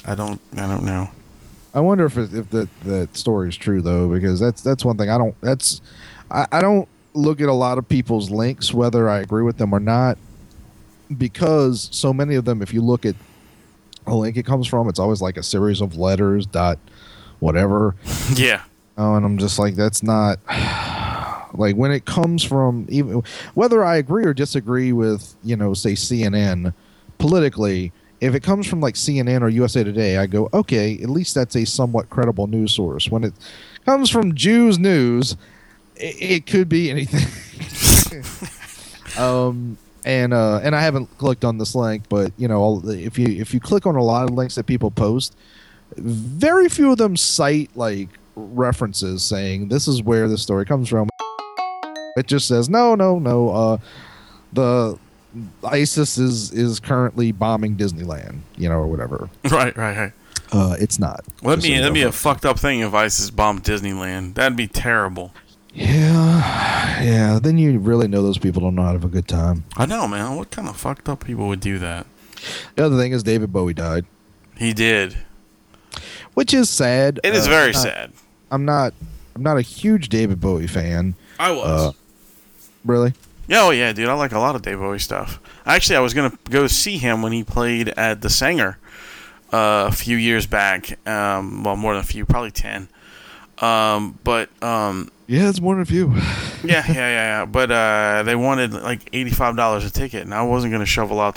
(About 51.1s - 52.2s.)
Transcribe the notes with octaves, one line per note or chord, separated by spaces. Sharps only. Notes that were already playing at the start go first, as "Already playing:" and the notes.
Already playing: F#5
A4 C#6
G#4
F#4 F#5
D#4
D#5